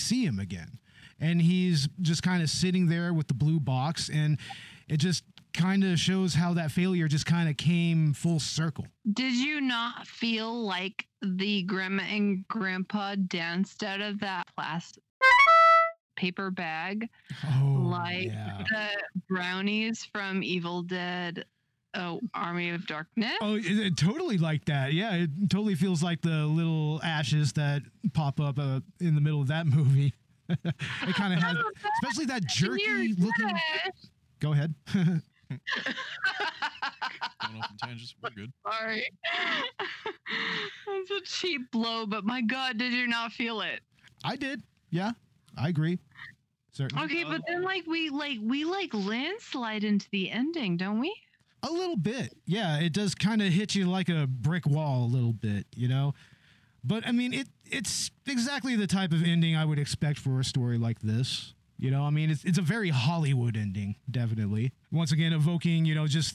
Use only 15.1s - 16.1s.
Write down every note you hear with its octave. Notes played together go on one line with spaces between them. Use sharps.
C5
B5
C#6
E5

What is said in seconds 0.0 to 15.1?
see him again. And he's just kind of sitting there with the blue box, and it just kind of shows how that failure just kind of came full circle. Did you not feel like the grandma and grandpa danced out of that plastic